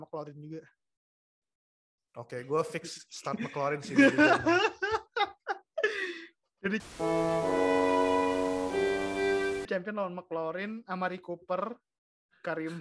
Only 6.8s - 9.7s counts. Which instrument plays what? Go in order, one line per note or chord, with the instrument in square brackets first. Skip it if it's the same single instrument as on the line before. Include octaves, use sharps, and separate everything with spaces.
[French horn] E3 [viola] A4
[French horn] F#2 [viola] B4
[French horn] G2 [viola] G4
[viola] G4